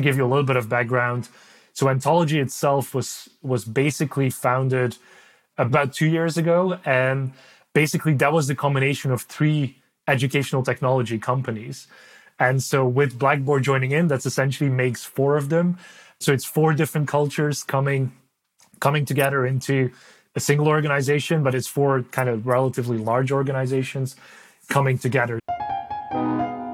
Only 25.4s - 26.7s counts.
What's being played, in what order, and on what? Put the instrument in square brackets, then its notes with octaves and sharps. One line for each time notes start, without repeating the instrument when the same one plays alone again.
[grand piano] F5
G#5
G5
G#5
[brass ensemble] B2 G#3 B3 D#4 [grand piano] G5
[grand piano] F5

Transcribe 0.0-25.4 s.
to give you a little bit of background. So Anthology itself was was basically founded about two years ago. And basically that was the combination of three educational technology companies. And so with Blackboard joining in, that's essentially makes four of them. So it's four different cultures coming coming together into a single organization, but it's four kind of relatively large organizations coming together.